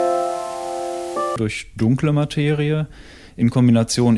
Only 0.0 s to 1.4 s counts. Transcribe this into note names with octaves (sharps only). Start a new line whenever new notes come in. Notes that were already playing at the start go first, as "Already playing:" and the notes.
Already playing: F3 C4 F4 E5
D5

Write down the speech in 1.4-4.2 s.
durch dunkle Materie in Kombination